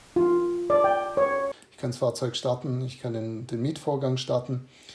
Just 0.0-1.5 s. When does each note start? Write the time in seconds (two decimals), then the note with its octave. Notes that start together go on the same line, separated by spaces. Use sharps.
0.16 F4
0.70 D5
0.84 G5
1.17 C#5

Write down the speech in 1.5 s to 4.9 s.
ich kann das Fahrzeug starten, ich kann den, den Mietvorgang starten.